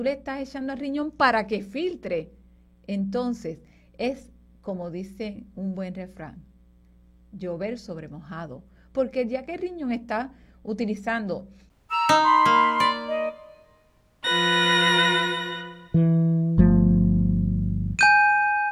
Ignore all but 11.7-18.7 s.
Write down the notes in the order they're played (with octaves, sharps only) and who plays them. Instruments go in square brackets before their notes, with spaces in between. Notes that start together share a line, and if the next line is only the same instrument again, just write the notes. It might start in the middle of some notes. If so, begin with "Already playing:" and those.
[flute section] A#5 E6
[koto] D#4
[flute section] B5 C6
[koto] A#3
D5
[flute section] D#5
[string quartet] F3 F4 B4 F#6 A#6
[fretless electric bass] E3
G1 F3 A3
[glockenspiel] G#5 G6 D#7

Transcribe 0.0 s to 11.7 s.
le estás echando al riñón para que filtre. Entonces, es como dice un buen refrán, llover sobre mojado, porque ya que el riñón está utilizando